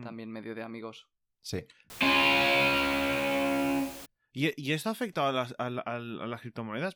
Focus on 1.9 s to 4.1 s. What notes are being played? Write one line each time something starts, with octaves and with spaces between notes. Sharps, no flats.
C#4 F4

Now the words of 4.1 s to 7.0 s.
¿Y, y esto ha afectado a las, a la- a la- a las criptomonedas?